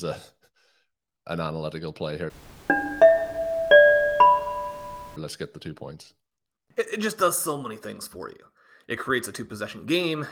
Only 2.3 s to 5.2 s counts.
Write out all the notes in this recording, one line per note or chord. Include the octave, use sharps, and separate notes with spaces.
D4
E5
D5
B5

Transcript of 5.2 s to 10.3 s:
Let's get the two points. It, it just does so many things for you. It creates a two possession game.